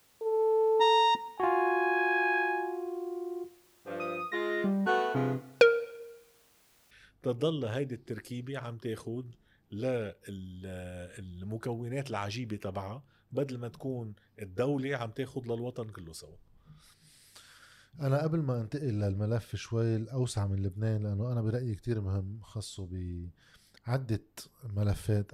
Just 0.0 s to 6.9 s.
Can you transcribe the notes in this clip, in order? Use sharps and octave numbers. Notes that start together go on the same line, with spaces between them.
A4
A#5
F4 F#4 G#5
G2 F3
D#6
G#3 F4 A#6
G3
A3 B3 F#4 F#6
G2 C3 F3 G#3
A#4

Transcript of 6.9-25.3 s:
تضل هيدي التركيبة عم تاخد للمكونات العجيبة تبعها بدل ما تكون الدولة عم تاخد للوطن كله سوا. أنا قبل ما انتقل للملف شوي الأوسع من لبنان لأنه أنا برأيي كتير مهم خاصه بعدة ملفات.